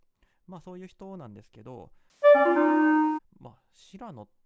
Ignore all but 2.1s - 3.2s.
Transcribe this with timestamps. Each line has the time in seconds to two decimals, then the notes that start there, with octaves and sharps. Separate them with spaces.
2.24 D5
2.35 C#4
2.45 F4
2.56 D#4